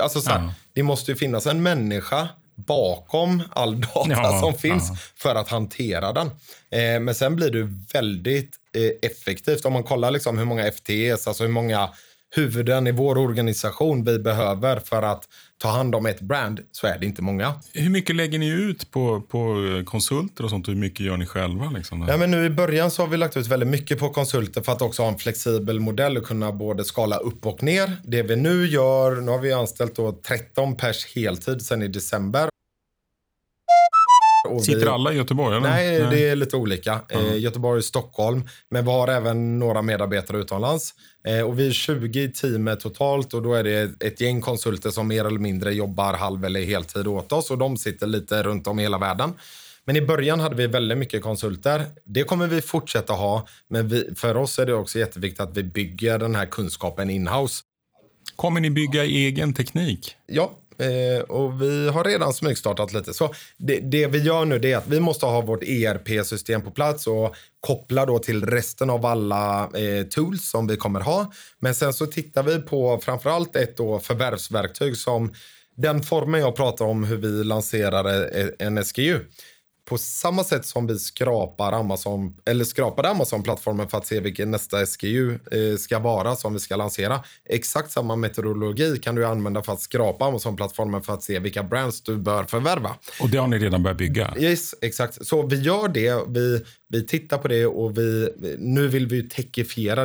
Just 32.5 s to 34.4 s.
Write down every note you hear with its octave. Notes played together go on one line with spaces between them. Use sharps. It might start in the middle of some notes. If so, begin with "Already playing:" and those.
F5
E6
B5
A5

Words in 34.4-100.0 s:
Och Sitter vi... alla i Göteborg? Eller? Nej, det är lite olika. Eh, Göteborg och Stockholm. Men vi har även några medarbetare utomlands. Eh, och vi är 20 i teamet totalt och då är det ett gäng konsulter som mer eller mindre jobbar halv eller heltid åt oss och de sitter lite runt om i hela världen. Men i början hade vi väldigt mycket konsulter. Det kommer vi fortsätta ha, men vi, för oss är det också jätteviktigt att vi bygger den här kunskapen in-house. Kommer ni bygga egen teknik? Ja, eh, och vi har redan smygstartat lite. Så det, det vi gör nu är att vi måste ha vårt ERP-system på plats och koppla då till resten av alla eh, tools som vi kommer ha. Men sen så tittar vi på framförallt ett då förvärvsverktyg som den formen jag pratar om hur vi lanserar eh, en SKU. På samma sätt som vi skrapar Amazon, eller skrapade Amazon-plattformen för att se vilken nästa SKU eh, ska vara som vi ska lansera. Exakt samma metodologi kan du använda för att skrapa Amazon-plattformen för att se vilka brands du bör förvärva. Och det har ni redan börjat bygga? Yes, exakt. Så vi gör det, vi, vi tittar på det och vi, nu vill vi techifiera